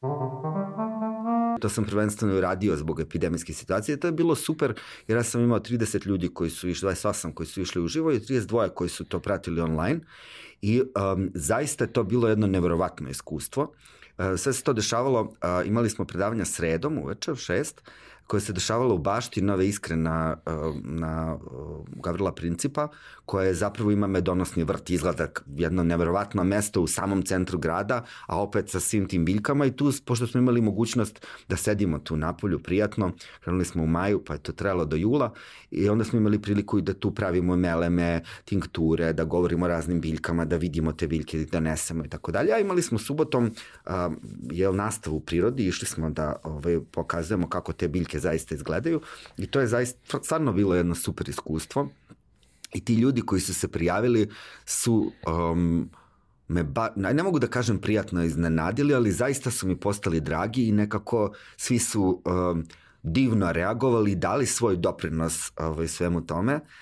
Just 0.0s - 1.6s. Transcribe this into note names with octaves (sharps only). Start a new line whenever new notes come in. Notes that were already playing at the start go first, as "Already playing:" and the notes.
C3
D3
C3
D#3
G3
A3
A3
A#3